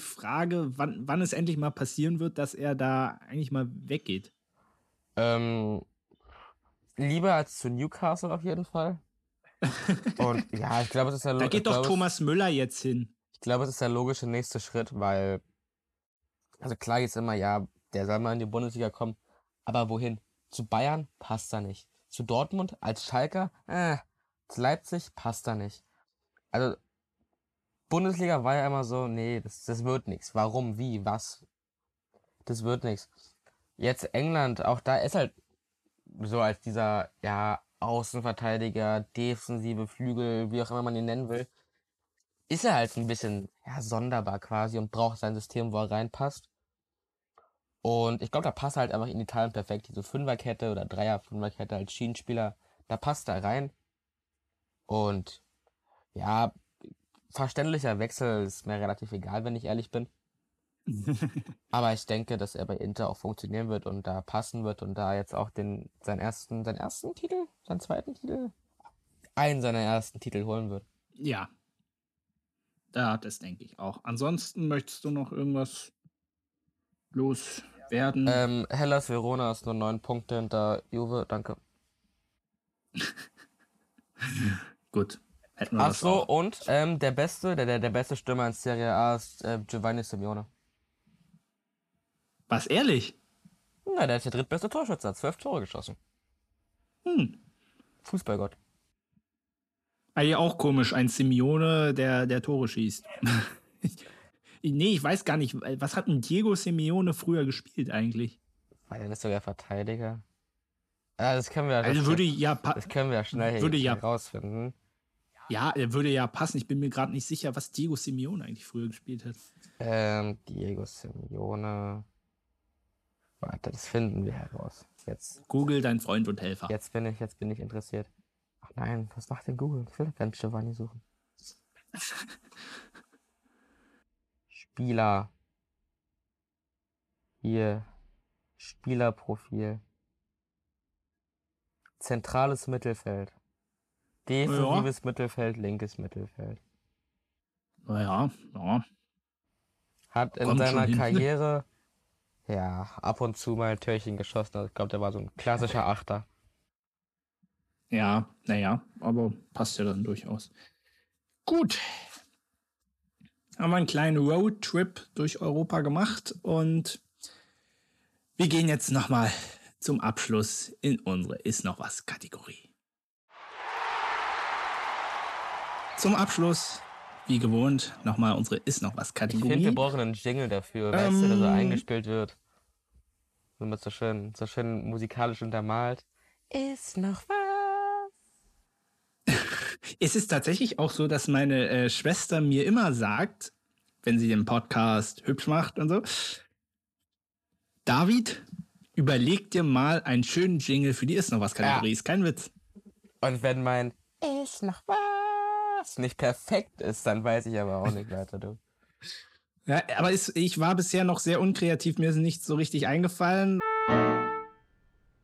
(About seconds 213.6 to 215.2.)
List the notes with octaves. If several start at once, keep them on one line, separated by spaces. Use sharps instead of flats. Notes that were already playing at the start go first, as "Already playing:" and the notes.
Already playing: A4
A#2 F#3 A3 D#4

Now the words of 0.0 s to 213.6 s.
Frage, wann, wann es endlich mal passieren wird, dass er da eigentlich mal weggeht. Ähm, lieber als zu Newcastle auf jeden Fall. Und ja, ich glaube, es ist ja Da geht doch Thomas Müller jetzt hin. Ich glaube, es ist der logische nächste Schritt, weil, also klar jetzt immer, ja, der soll mal in die Bundesliga kommen. Aber wohin? Zu Bayern passt er nicht. Zu Dortmund als Schalker, äh, Leipzig passt da nicht. Also, Bundesliga war ja immer so, nee, das, das wird nichts. Warum, wie, was? Das wird nichts. Jetzt England, auch da ist halt so als dieser, ja, Außenverteidiger, defensive Flügel, wie auch immer man ihn nennen will, ist er halt ein bisschen, ja, sonderbar quasi und braucht sein System, wo er reinpasst. Und ich glaube, da passt halt einfach in Italien perfekt. Diese Fünferkette oder Dreier-Fünferkette als Schienenspieler, da passt er rein. Und ja, verständlicher Wechsel ist mir relativ egal, wenn ich ehrlich bin. Aber ich denke, dass er bei Inter auch funktionieren wird und da passen wird und da jetzt auch den, seinen ersten, seinen ersten Titel, seinen zweiten Titel, einen seiner ersten Titel holen wird. Ja. Da, das denke ich auch. Ansonsten möchtest du noch irgendwas loswerden? Ähm, Hellas Verona ist nur neun Punkte hinter Juve, danke. Gut. Hätten wir Ach so, und ähm, der beste, der, der, der beste Stürmer in Serie A ist äh, Giovanni Simeone. Was, ehrlich? Na, der ist der drittbeste Torschütze, hat zwölf Tore geschossen. Hm. Fußballgott. Eigentlich auch komisch, ein Simeone, der, der Tore schießt. nee, ich weiß gar nicht, was hat ein Diego Simeone früher gespielt eigentlich? War der nicht sogar Verteidiger? Ja, das können wir ja, also würde ja das können wir ja schnell würde ja herausfinden. Ja, er würde ja passen. Ich bin mir gerade nicht sicher, was Diego Simeone eigentlich früher gespielt hat. Ähm, Diego Simeone. Warte, das finden wir heraus. Jetzt. Google dein Freund und Helfer. Jetzt bin ich, jetzt bin ich interessiert. Ach nein, was macht denn Google? Ich will doch keinen Giovanni suchen. Spieler. Hier. Spielerprofil. Zentrales Mittelfeld. Defensives ja. Mittelfeld, linkes Mittelfeld. Naja, ja. Hat in Kommt seiner Karriere ja ab und zu mal ein Türchen geschossen. Also ich glaube, der war so ein klassischer Achter. Ja, naja, aber passt ja dann durchaus. Gut. Haben wir einen kleinen Roadtrip durch Europa gemacht und wir gehen jetzt nochmal zum Abschluss in unsere Ist noch was Kategorie. Zum Abschluss, wie gewohnt, nochmal unsere Ist noch was Kategorie. Ich finde, wir brauchen einen Jingle dafür, weißt ähm, du, der so eingespielt wird. So mit so schön, so schön musikalisch untermalt. Ist noch was? Es ist tatsächlich auch so, dass meine äh, Schwester mir immer sagt, wenn sie den Podcast hübsch macht und so, David, überleg dir mal einen schönen Jingle für die Ist noch was Kategorie. Ja. Ist kein Witz. Und wenn mein Ist noch was nicht perfekt ist, dann weiß ich aber auch nicht weiter, du. Ja, aber ist, ich war bisher noch sehr unkreativ, mir ist nicht so richtig eingefallen.